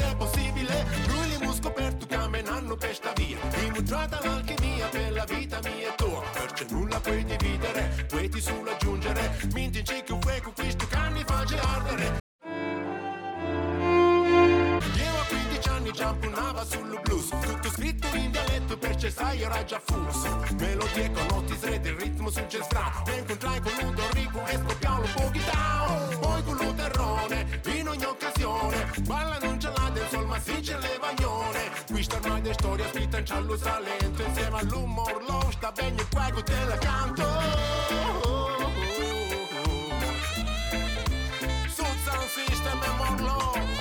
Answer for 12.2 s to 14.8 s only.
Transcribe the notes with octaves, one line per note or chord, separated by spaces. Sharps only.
G2 D3 F3 E4
G4
F2 D3 F3 E4
F4
F2 D3 F3 F4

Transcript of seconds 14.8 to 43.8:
Io a 15 anni già impunava sul blues. Tutto scritto in dialetto perché sai era già fuso. Melodie con notti srete, il ritmo jazz strano Mi incontrai con Ludo giallo salento Insieme all'humor low sta bene qua te la canto. Sound system e morlo